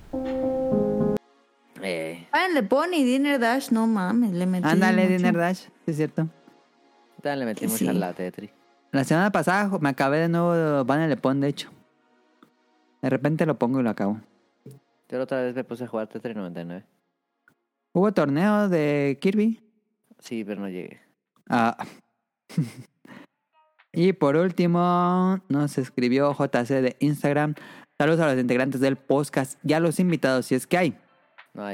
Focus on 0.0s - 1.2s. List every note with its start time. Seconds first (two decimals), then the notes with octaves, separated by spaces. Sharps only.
0.13 C4
0.43 C4
0.72 G#3
1.00 G#3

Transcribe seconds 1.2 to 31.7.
Eh, de Pony, Dinner Dash, no mames, le metí. Ándale, mucho. Dinner Dash. Sí, es cierto. también le mucha sí. la Tetri. La semana pasada me acabé de nuevo Panel de Pon, de hecho. De repente lo pongo y lo acabo. Yo otra vez me puse a jugar Tetri 99. ¿Hubo torneo de Kirby? Sí, pero no llegué. Ah. y por último, nos escribió JC de Instagram. Saludos a los integrantes del podcast y a los invitados, si es que hay.